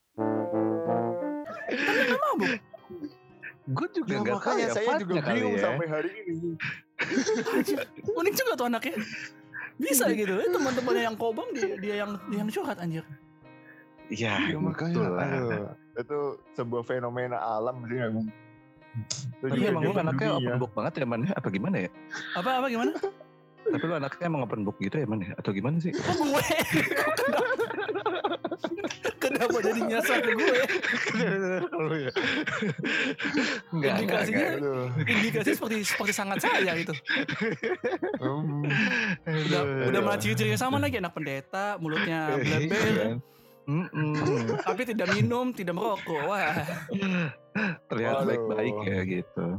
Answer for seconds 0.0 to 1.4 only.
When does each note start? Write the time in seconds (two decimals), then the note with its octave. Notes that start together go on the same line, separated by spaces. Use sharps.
0.17 A2 D4
0.34 F3
0.51 A2 E3
0.68 E3
0.86 A#2 F3
1.02 F3
1.19 D4